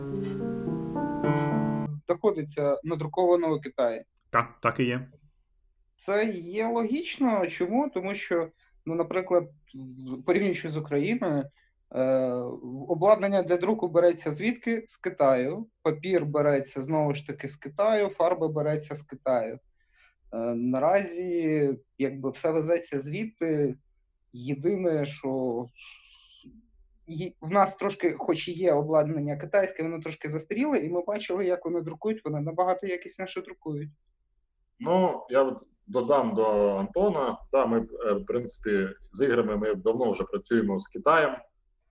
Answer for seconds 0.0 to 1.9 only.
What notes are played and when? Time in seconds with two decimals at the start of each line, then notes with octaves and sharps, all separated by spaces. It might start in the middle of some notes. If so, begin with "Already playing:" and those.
Already playing: C#3
0.11 G3
0.40 A#3
0.67 E3
0.96 D4
1.24 D3 E3
1.52 A3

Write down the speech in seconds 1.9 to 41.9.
знаходиться надруковано у Китаї. Так, так і є. Це є логічно. Чому? Тому що, ну, наприклад, порівнюючи з Україною, е, обладнання для друку береться звідки? З Китаю. Папір береться знову ж таки з Китаю, фарба береться з Китаю. Е, наразі, якби все везеться звідти. Єдине, що в нас трошки, хоч і є обладнання китайське, воно трошки застаріле, і ми бачили, як вони друкують, вони набагато якісніше друкують. Ну, я додам до Антона. Да, ми, е, в принципі, з іграми ми давно вже працюємо з Китаєм,